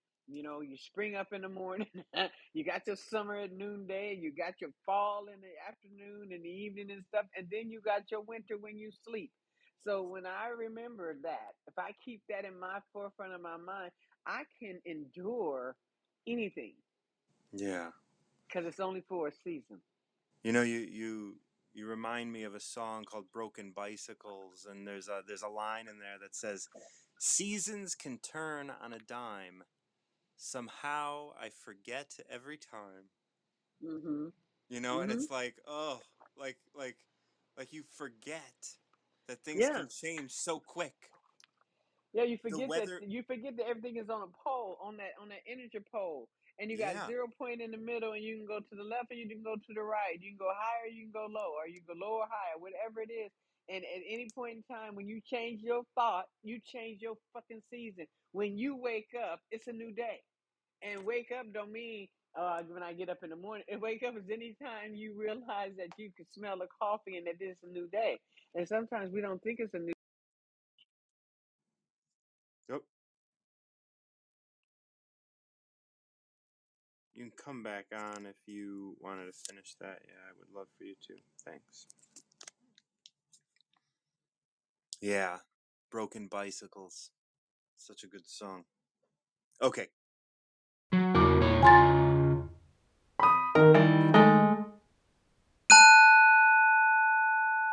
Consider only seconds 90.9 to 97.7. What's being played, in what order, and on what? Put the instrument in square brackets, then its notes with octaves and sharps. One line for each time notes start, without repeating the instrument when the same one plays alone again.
[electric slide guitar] F#3
[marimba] E2 D6 [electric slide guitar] C#3 F#4 A#4
[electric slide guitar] A#2 C#5
[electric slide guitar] C#3 F4 A#5 [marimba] G#5 C6 A6
[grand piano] B5 D#6
[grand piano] D#3 [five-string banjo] A#4
[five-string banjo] E3 G3
G#3 A3
[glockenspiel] A5 F#6 D#7